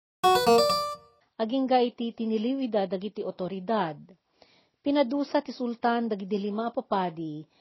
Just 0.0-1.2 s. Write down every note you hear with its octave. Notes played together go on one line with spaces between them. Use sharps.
F#4
B4
A#3
D5
D5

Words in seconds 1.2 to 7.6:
aging ga iti tiniliw ida dagiti otoridad. Pinadusa ti sultan dagiti lima papadi,